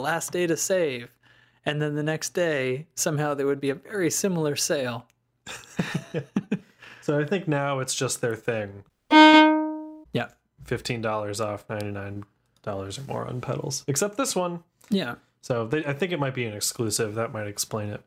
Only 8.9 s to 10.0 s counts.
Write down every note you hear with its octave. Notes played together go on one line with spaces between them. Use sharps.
D#4